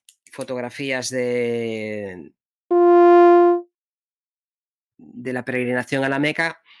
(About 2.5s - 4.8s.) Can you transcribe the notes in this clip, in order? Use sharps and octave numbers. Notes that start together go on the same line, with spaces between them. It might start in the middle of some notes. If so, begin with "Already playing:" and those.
F4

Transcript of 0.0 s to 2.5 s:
fotografías de,